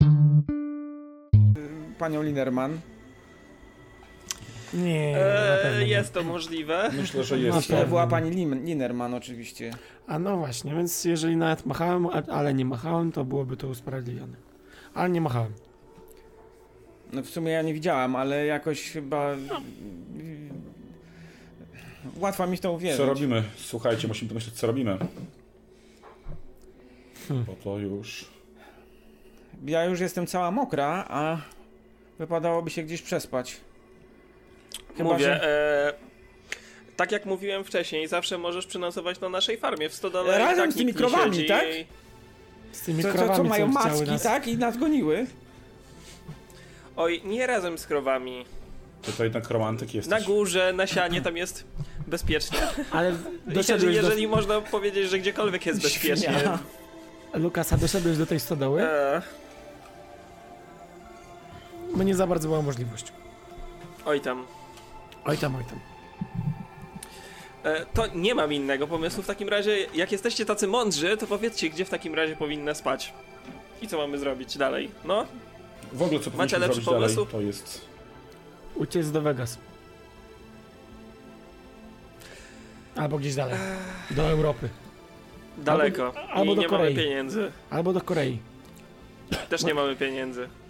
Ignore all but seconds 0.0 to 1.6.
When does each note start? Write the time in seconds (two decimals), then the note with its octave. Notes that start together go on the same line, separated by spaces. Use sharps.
0.01 D3 D#3
0.49 D4
1.33 G#2